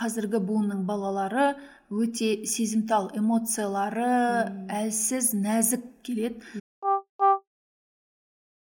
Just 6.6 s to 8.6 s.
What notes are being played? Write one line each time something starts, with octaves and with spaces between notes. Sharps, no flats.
G4
G4